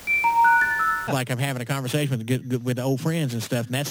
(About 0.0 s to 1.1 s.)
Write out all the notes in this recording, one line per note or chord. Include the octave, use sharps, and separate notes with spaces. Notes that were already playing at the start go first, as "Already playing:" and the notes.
D7
A#5
F#6
A6
E6